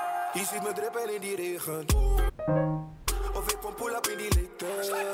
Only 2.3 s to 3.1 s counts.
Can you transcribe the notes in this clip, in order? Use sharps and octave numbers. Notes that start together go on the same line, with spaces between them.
D#5
D#3 C5
C#5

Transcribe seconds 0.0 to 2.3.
Je ziet me drippen in die regen.